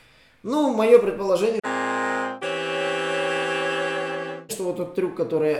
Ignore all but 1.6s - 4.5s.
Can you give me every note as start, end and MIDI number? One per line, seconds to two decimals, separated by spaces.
1.64 2.36 46
1.64 2.36 56
1.64 2.36 58
1.64 2.36 60
2.42 4.41 52
2.42 4.41 60
2.42 4.41 61
2.42 4.41 67
2.42 4.41 73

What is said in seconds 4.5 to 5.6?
что вот тот трюк, который